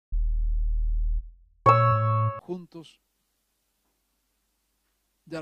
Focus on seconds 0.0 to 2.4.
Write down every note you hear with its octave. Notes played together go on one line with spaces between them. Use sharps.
D#1
A#2 C#5 E6
A2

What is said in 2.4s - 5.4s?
juntos, ya